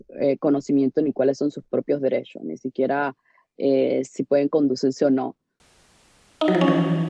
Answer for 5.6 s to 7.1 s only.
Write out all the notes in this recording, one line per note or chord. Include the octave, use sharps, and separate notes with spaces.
D#4
F#3
F3
C#4
E3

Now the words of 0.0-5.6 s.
conocimiento ni cuáles son sus propios derechos, ni siquiera si pueden conducirse o no